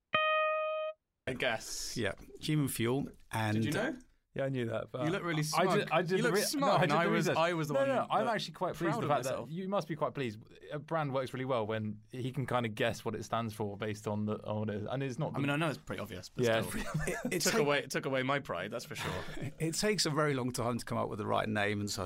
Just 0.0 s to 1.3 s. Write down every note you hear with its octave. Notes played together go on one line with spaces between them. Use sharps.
D#5